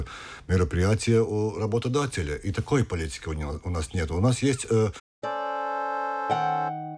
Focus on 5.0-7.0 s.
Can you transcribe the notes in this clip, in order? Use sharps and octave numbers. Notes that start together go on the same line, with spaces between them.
C#4 A4 C5 D5
D#3 F#5 G5